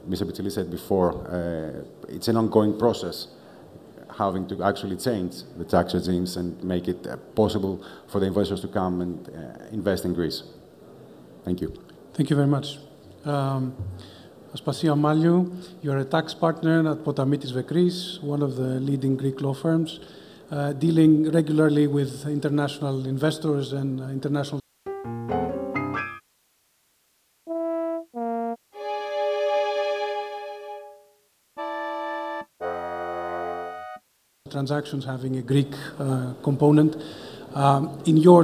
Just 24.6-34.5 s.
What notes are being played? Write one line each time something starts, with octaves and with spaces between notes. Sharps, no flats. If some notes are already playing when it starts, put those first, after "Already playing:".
G4
A#2
E2 G#3 C4 A4 F#5
G3 C4 C#4
G2 C3 G#5 D#6 C7
D6 E6 G6 G#6 D7 D#7
E4
A#3
G#4 D5 G#5
E4 D5 A5
F2 D#5 F#5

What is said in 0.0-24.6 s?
Mr. Pitsili said before, uh, it's an ongoing process having to actually change the tax regimes and make it uh, possible for the investors to come and uh, invest in Greece. Thank you. Thank you very much. Um, Aspasia Malliou, you're a tax partner at Potamitis Vekris, one of the leading Greek law firms, uh, dealing regularly with international investors and uh, international